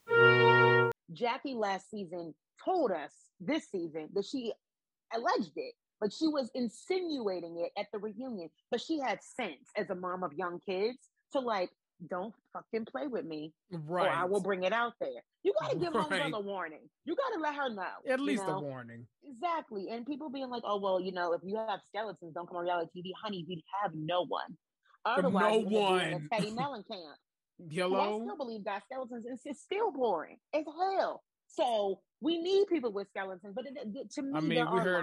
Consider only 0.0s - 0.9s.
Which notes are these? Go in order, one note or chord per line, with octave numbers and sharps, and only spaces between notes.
B2 A#4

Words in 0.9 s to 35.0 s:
Jackie last season told us this season that she alleged it. Like she was insinuating it at the reunion, but she had sense as a mom of young kids to like, don't fucking play with me, right? Or I will bring it out there. You got to give right. a warning. You got to let her know. At least know? a warning. Exactly. And people being like, oh well, you know, if you have skeletons, don't come on reality TV, honey. We have no one. Otherwise, no one. Teddi Mellencamp. Hello. I still believe got skeletons. It's, it's still boring. as hell. So we need people with skeletons, but it, it, to me, I mean, we heard